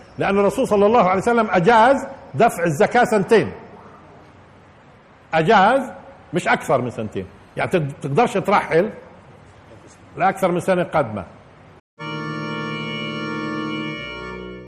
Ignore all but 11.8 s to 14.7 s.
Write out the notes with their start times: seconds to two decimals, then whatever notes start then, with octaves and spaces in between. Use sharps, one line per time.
11.99 D2 A#2 D#3 A#4 D5 C#6
13.96 B1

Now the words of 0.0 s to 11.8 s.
لأن الرسول صلى الله عليه وسلم أجاز دفع الزكاة سنتين. أجاز مش أكثر من سنتين. يعني تقدرش ترحل لأكثر من سنة قادمة.